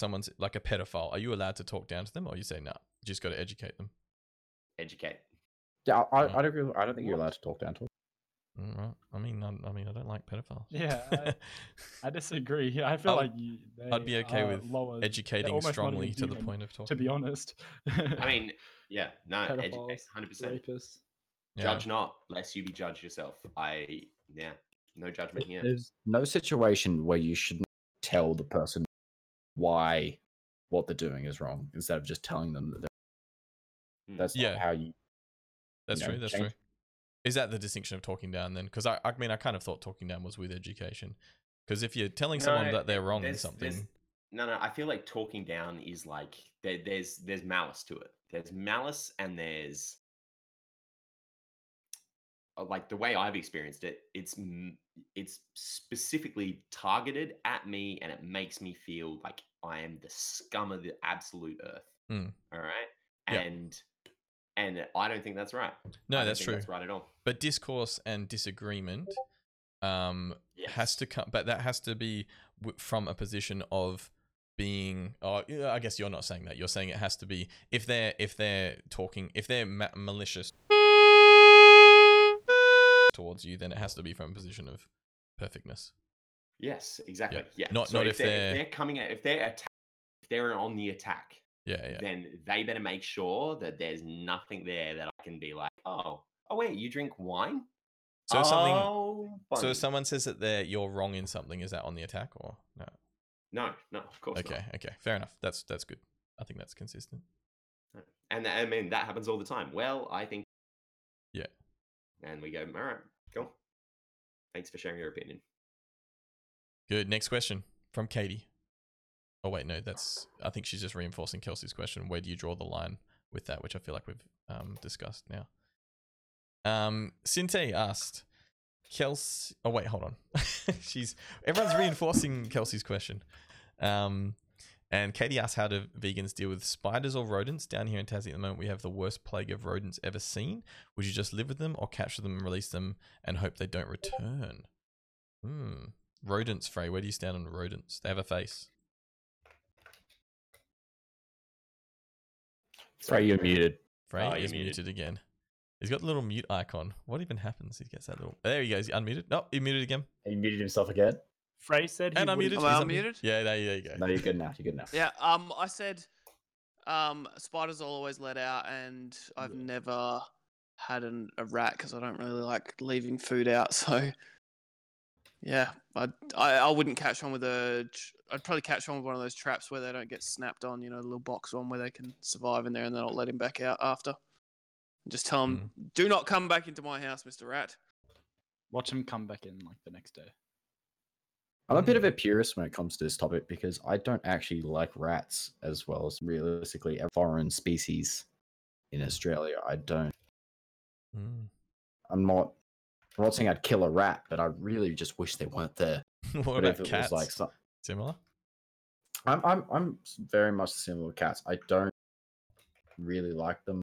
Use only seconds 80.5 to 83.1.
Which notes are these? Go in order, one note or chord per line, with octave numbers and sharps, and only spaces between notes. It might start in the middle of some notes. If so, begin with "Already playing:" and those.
G#4
B4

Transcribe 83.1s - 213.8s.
towards you, then it has to be from a position of perfectness. Yes, exactly. Yeah. Not- not if they're, they're- if they're coming at if they're attack, if they're on the attack, Yeah, yeah. then they better make sure that there's nothing there that I can be like, oh, oh wait, you drink wine? So something. Oh, So if someone says that they're you're wrong in something, is that on the attack or no? no, no, of course Okay, not. okay, fair enough. That's that's good. I think that's consistent. And I mean that happens all the time. Well, I think Yeah. And we go, all right, cool. Thanks for sharing your opinion. Good. Next question from Katie. Oh wait, no, that's. I think she's just reinforcing Kelsey's question. Where do you draw the line with that? Which I feel like we've um, discussed now. Um, Sinte asked, Kelsey. Oh wait, hold on. she's everyone's reinforcing Kelsey's question. Um, and Katie asked, how do vegans deal with spiders or rodents? Down here in Tassie at the moment, we have the worst plague of rodents ever seen. Would you just live with them or capture them and release them and hope they don't return? Hmm. Rodents, Frey. Where do you stand on rodents? They have a face. Frey, you're muted. Frey Oh, is you're muted. muted again. He's got the little mute icon. What even happens? He gets that little. There he goes. He unmuted. No, he muted again. He muted himself again. Frey said he And wouldn't- unmuted. Am I He's unmuted? Yeah, there, there you go. No, you're good now. You're good now. Yeah, um, I said, um, spiders will always let out, and I've Yeah. never had an, a rat because I don't really like leaving food out. So, yeah, I, I I wouldn't catch on with a. tr- I'd probably catch on with one of those traps where they don't get snapped on. You know, the little box one where they can survive in there, and then I'll let him back out after. And just tell him, do not come back into my house, Mister Rat. Watch him come back in like the next day. I'm a bit of a purist when it comes to this topic because I don't actually like rats as well as realistically a foreign species in Australia. I don't. Mm. I'm not. I'm not saying I'd kill a rat, but I really just wish they weren't there. what But about if it cats? was like some, Similar. I'm I'm I'm very much similar to cats. I don't really like them.